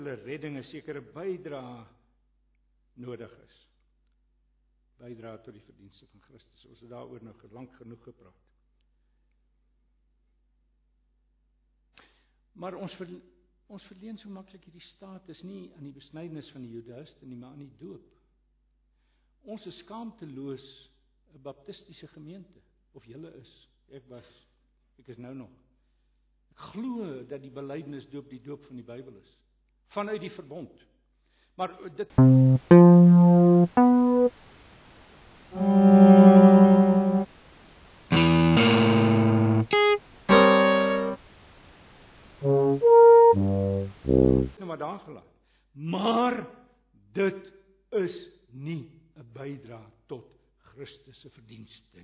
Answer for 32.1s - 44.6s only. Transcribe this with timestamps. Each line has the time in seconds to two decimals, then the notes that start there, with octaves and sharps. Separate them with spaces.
32.18 C3
32.71 F3
33.77 B3
35.55 F#3 G3
38.12 E2 E3
38.57 A2 A#3
39.73 G#4
40.29 G3 C4 D4 A#4 C#5 D#5
42.43 C#3
42.83 A#4
43.33 G2
44.06 C2